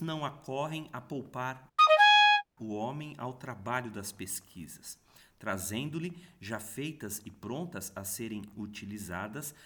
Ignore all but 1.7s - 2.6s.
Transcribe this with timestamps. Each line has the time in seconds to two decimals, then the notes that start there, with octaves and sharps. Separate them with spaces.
1.78 D#6
1.88 D#5
1.98 G#5